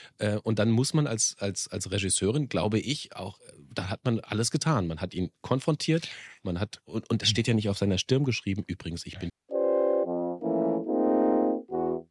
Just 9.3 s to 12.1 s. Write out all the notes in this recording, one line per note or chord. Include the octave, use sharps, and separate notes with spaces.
C#4 F4 G4 B4 C5 D5
F2
E3 F3 A3 A#3 C#4 E4
A3 A#3 C4 D#4 F4 G#4
E2 F#4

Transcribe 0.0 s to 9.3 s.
Äh, und dann muss man als, als, als Regisseurin, glaube ich, auch, da hat man alles getan. Man hat ihn konfrontiert, man hat, und, und es steht ja nicht auf seiner Stirn geschrieben, übrigens, ich bin